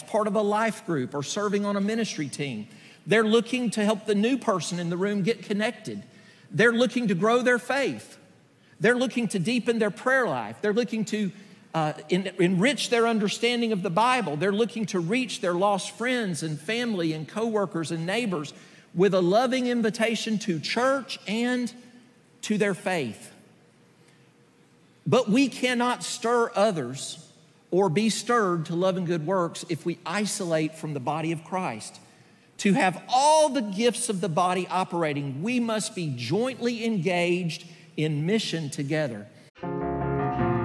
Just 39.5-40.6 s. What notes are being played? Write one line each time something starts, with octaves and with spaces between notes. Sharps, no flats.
C#3 F3
C#2
C#3 F3
C2
A#2 F3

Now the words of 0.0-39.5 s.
part of a life group or serving on a ministry team. They're looking to help the new person in the room get connected. They're looking to grow their faith. They're looking to deepen their prayer life. They're looking to uh, en- enrich their understanding of the Bible. They're looking to reach their lost friends and family and coworkers and neighbors with a loving invitation to church and to their faith. But we cannot stir others or be stirred to love and good works if we isolate from the body of Christ. To have all the gifts of the body operating, we must be jointly engaged in mission together.